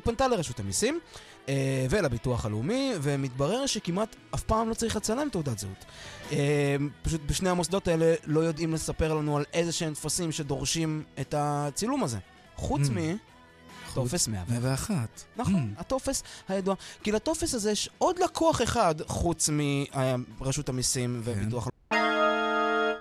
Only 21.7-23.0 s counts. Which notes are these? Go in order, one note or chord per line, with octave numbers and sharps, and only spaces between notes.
A3 D#4 D#5 F5 G#6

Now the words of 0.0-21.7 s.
פנתה לרשות המיסים. ולביטוח הלאומי, ומתברר שכמעט אף פעם לא צריך לצלם תעודת זהות. אה, פשוט בשני המוסדות האלה לא יודעים לספר לנו על איזה שהם טפסים שדורשים את הצילום הזה. חוץ mm. מ... טופס 101. נכון, mm. הטופס הידוע. כי לטופס הזה יש עוד לקוח אחד חוץ מרשות המיסים וביטוח כן.